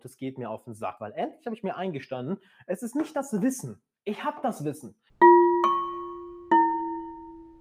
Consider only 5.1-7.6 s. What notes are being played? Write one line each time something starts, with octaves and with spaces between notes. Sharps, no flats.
F4
C#6
E4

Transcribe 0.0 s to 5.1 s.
es geht mir auf den Sack, weil endlich habe ich mir eingestanden, es ist nicht das Wissen. Ich habe das Wissen.